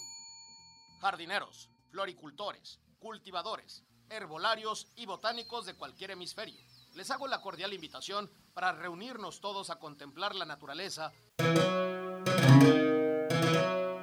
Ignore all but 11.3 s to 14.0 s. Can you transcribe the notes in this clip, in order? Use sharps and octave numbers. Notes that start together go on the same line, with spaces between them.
E3
F#3
F#3
E3
C3
C#3
D#3
E3
E3
F#3